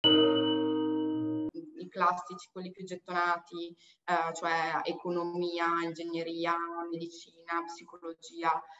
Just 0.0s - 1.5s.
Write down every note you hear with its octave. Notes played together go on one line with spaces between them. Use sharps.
A#2 C4 D#4 A#4 C#5 F#7